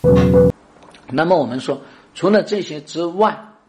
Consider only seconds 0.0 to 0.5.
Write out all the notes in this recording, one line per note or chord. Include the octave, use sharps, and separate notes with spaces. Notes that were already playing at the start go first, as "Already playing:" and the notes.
E1 E2 C#3 F#3 B4
B4